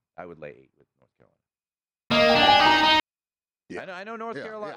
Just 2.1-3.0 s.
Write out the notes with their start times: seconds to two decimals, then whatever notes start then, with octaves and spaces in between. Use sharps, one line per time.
2.11 A#3 D#5
2.29 G5
2.35 D4
2.43 G5
2.48 G#5
2.60 D#4
2.65 A#5
2.83 D#4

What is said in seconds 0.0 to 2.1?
I would lay eight with North Carolina.